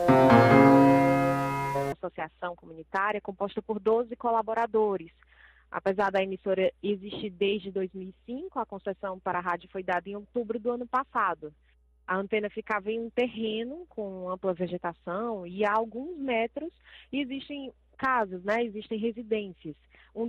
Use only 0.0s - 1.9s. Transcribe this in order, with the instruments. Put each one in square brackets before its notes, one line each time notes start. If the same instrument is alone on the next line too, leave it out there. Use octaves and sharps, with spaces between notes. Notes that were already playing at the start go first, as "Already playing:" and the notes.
Already playing: [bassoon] F3
[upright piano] C3
A#2
C#3
[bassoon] C#3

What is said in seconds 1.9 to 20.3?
associação comunitária composta por 12 colaboradores. Apesar da emissora existir desde 2005, a concessão para a rádio foi dada em outubro do ano passado. A antena ficava em um terreno com ampla vegetação e a alguns metros existem casas, né? Existem residências. Um